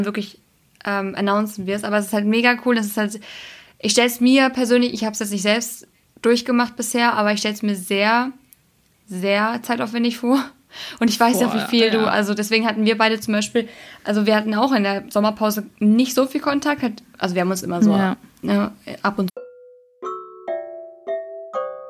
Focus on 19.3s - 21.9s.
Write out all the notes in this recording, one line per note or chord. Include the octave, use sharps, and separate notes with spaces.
B4
F#4 A4 C#6 E6
F4 D5 E5 G5
G4 E5
C5 D5 G5 C#6 D#6